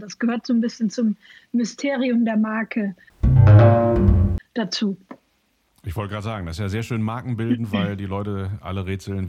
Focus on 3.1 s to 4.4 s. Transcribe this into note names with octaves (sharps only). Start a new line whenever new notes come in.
C3
G2
G#2
A#2
G2
F2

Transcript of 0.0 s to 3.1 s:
Das gehört so ein bisschen zum Mysterium der Marke